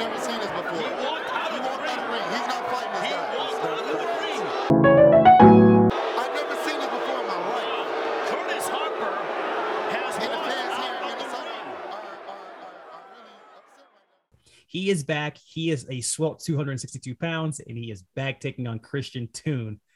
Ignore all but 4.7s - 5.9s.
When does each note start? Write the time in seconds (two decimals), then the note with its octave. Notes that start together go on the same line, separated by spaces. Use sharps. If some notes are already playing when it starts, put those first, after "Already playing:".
Already playing: D2 C#3 E3 A3
4.84 C#5
4.97 D5
5.12 E5
5.25 F#5
5.39 A1 A2 F#3 B3 G#5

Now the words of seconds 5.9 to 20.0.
I've never seen this before in my life. Curtis Harper has And the walked fans here out in of the the ring. are, are, are, are really right. He is back. He is a swelt 262 pounds, and he is back taking on Christian Thun